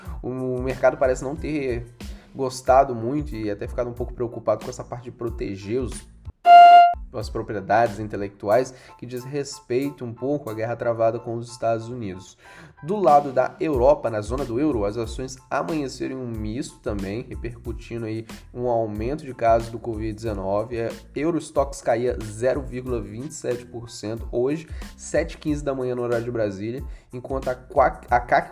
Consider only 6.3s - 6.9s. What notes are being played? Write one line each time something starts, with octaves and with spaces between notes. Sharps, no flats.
F5